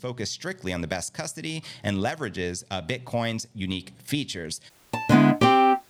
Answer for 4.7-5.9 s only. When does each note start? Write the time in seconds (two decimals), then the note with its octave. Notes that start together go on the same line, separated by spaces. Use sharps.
4.93 A5
5.09 D3 G#3 B3 E4
5.41 C4 G4